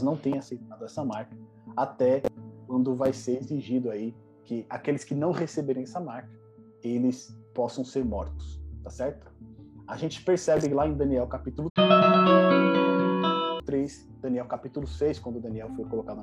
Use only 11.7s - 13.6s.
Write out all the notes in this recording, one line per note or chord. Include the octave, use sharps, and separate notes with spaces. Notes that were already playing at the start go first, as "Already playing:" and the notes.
F#3 D#5
E5
F#3 E5
E5
E4 C#5
C#4 B4
F#3 B4
F#3
E4